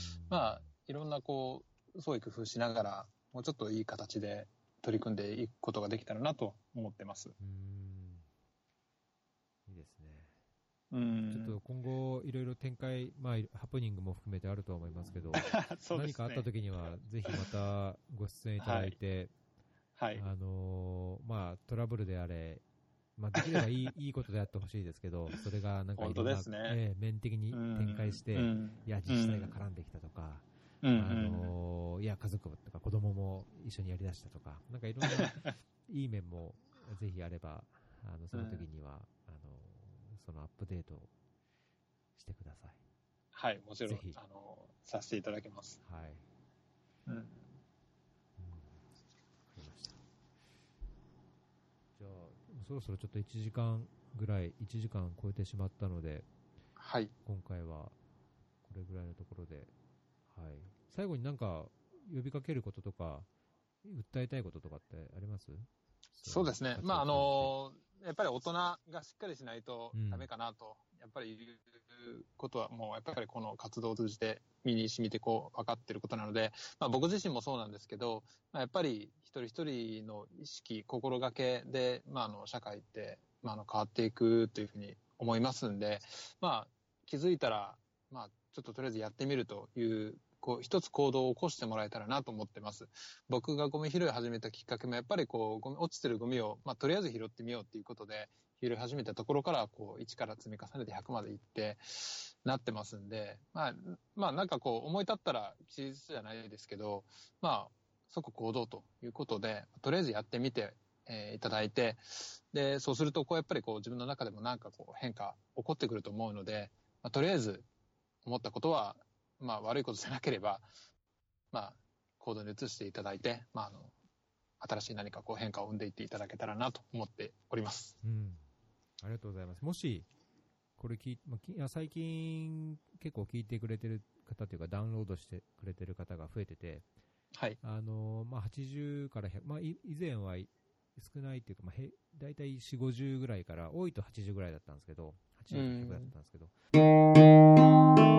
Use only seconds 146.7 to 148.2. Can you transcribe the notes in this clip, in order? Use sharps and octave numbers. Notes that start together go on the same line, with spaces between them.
D#3
D#3
C4
A3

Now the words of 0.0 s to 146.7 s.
まあ、いろんなこう、創意工夫しながら、もうちょっといい形で取り組んでいくことができたらなと思ってます。いいですね。うん、ちょっと今後、いろいろ展開、まあ、ハプニングも含めてあると思いますけど、 ね、何かあった時には、ぜひまたご出演いただいて、はい。あのー、まあ、トラブルであれ、まあ、できればいいいいことであってほしいですけど、 それがなんかいろんな、ねえー、面的に展開して、うん、いや、自治体が絡んできたとか、うん、あのー、いや、家族とか子供も一緒にやりだしたとか、なんかいろんないい面もぜひあれば、あの、その時には、あの、そのアップデートしてください。はい、もちろん、あの、させていただきます。はい。うんじゃあ、そろそろちょっと1時間ぐらい、1時間超えてしまったので、はい。今回はこれぐらいのところで、はい。最後になんか呼びかけることとか、訴えたいこととかってあります？そうですね。まあ、あのやっぱり大人がしっかりしないとダメかなと、うん、やっぱり言うことはもうやっぱりこの活動を通じて身に染みてこう分かっていることなので、まあ、僕自身もそうなんですけど、まあ、やっぱり一人一人の意識、心がけで、まあ、あの社会って、まあ、あの変わっていくというふうに思いますんで、まあ、気づいたら、まあ、ちょっととりあえずやってみるというこう、一つ行動を起こしてもらえたらなと思ってます。僕がゴミ拾い始めたきっかけも、やっぱりこう、ゴミ、落ちてるゴミを、まあ、とりあえず拾ってみようっていうことで、拾い始めたところから、こう、1から積み重ねて100までいって、なってますんで、まあ、まあ、なんかこう、思い立ったら、期日じゃないですけど、まあ、即行動ということで、とりあえずやってみて、えー、いただいて、で、そうすると、こう、やっぱりこう、自分の中でもなんかこう、変化起こってくると思うので、まあ、とりあえず、思ったことは、まあ、悪いことじゃなければ、まあ、行動に移していただいて、まあ、あの、新しい何かこう変化を生んでいっていただけたらなと思っております。うん。ありがとうございます。もし、これ聞い、まあ、最近結構聞いてくれてる方というかダウンロードしてくれてる方が増えてて、はい。あの、まあ、80から100、まあ、以前は 少ないっていうか、まあ、へ大体4、50ぐらいから、多いと80ぐらいだったんですけど、80ぐらいだったんですけど、